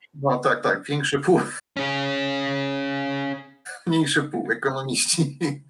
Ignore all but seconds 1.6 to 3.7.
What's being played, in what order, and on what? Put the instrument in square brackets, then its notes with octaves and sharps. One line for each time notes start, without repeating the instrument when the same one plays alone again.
[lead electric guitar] C#4 G#4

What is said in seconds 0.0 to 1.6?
No tak, tak, większe pół,